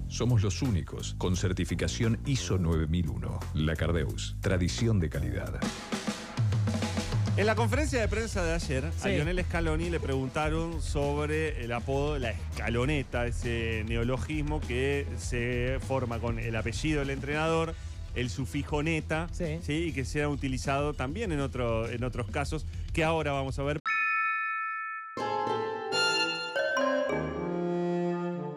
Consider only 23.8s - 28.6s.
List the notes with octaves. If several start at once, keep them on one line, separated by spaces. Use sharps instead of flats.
E6 A6 C#7 D#7
G#4 A4 C5
G4 A4
E3 A5 F6
C#5 D#5
C4 D5 C6
D#2 D#4 G#4
F3
D3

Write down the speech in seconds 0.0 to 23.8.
Somos los únicos con certificación ISO 9001. La Cardeus, tradición de calidad. En la conferencia de prensa de ayer, a. Lionel Scaloni le preguntaron sobre el apodo de la escaloneta, ese neologismo que se forma con el apellido del entrenador, el sufijo neta, Sí. y que sea utilizado también en, otro, en otros casos, que ahora vamos a ver,